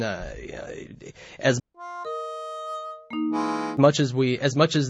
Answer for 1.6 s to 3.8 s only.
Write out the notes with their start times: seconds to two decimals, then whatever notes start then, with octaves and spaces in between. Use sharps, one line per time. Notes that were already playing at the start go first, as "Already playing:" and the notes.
1.77 F4
2.05 A#4 D#5
3.10 A#3 D#4
3.32 E3 G#3 F4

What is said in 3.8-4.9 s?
much as we, as much as